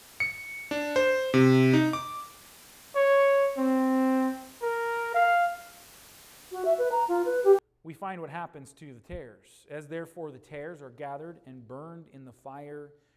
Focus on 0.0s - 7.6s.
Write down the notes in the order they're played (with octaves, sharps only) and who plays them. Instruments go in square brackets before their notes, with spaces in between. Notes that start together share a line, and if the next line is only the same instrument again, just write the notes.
[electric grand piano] C#7
D4
C5
C3
D#4
D6
[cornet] C#5
C4
A#4
F5
[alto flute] F#4
E5
B4
A#5
F4
B4
G4